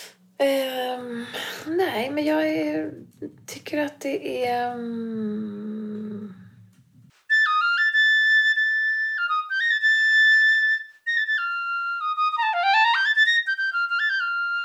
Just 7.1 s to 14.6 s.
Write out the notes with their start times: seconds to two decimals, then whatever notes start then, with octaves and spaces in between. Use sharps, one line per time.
7.30 A6
7.46 D#6
7.61 F6
7.78 A6
7.93 A6
8.56 A6
9.18 F6
9.29 D#6
9.50 G6
9.60 A#6
9.71 A6
9.81 A6
11.07 A#6
11.17 A6
11.27 A6
11.38 F6
12.01 D#6
12.16 D#6
12.32 D#6
12.38 A#5
12.42 A5
12.53 F5
12.63 G5
12.74 A5
12.84 A#5
12.95 G6
13.05 A6
13.16 A6
13.26 A#6
13.47 G6
13.57 G6
13.73 F6
13.89 F6
13.99 A6
14.10 G6
14.20 F6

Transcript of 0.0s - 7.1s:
Ehm, nej, men jag är, tycker att det är... mm,